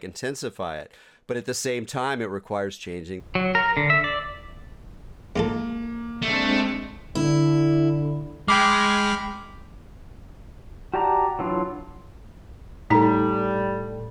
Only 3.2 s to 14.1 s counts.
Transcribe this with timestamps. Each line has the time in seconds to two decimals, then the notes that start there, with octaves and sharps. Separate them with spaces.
3.35 F#3
3.55 A#4
3.77 D3
3.90 E5
4.04 D5
5.36 G#2 A#3 F4 A4
6.22 G#3 A3 C4 D4
7.15 D3 E4
8.48 G#3 G5 B5 D6 F6
10.94 F#4 G4 D5 A5 A#5
11.39 E3 F#3 D4 F4
12.90 A2 G3 D#4 A4 A#5